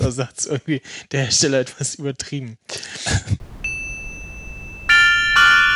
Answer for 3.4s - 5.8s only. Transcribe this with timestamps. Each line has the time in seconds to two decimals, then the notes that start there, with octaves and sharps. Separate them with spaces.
3.64 E7
4.89 F6 A6 D7 F7 G7
5.36 C#6 D6 F6 F#6 F#7